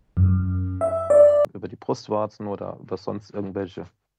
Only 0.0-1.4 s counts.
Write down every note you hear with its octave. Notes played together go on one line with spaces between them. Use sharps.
F#2
E5
D5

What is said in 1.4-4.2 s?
über die Brustwarzen oder über sonst irgendwelche